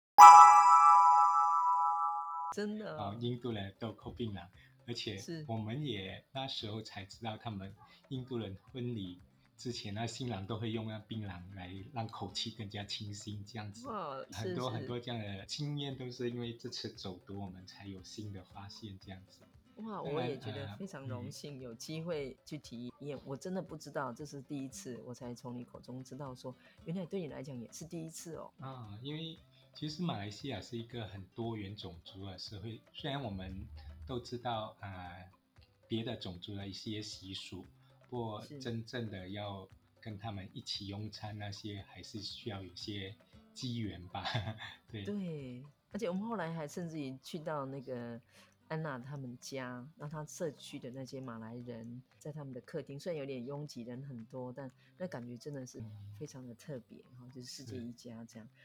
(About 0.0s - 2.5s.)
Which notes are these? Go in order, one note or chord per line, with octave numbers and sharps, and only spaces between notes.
G#5 B5 D6 E6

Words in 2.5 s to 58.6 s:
真的哦，印度人豆蔻槟榔，而且我们也那时候才知道，他们印度人婚礼之前，那新郎都会用那槟榔来让口气更加清新，这样子。哇，很多很多这样的经验都是因为这次走读，我们才有新的发现，这样子。哇，我也觉得非常荣幸，有机会去体验。我真的不知道这是第一次，我才从你口中知道说，原来对你来讲也是第一次哦。啊，因为。其实马来西亚是一个很多元种族的社会，虽然我们都知道啊、呃、别的种族的一些习俗，不过真正的要跟他们一起用餐那些，还是需要有些机缘吧。对对，而且我们后来还甚至于去到那个安娜他们家，那他社区的那些马来人在他们的客厅，虽然有点拥挤，人很多，但那感觉真的是非常的特别哈、嗯，就是世界一家这样。